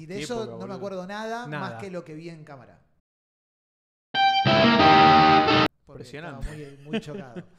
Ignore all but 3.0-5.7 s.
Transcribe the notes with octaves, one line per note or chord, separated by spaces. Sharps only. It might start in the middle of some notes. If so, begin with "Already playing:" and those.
G5
C#2 E4
A#3
D#4 G4
D#4 A4